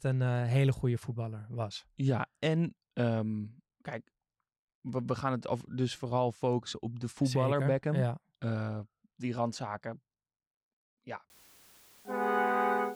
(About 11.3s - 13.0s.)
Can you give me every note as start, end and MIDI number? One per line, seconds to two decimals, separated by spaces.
12.08 12.91 56
12.08 12.91 59
12.08 12.91 67
12.08 12.91 68
12.08 12.91 78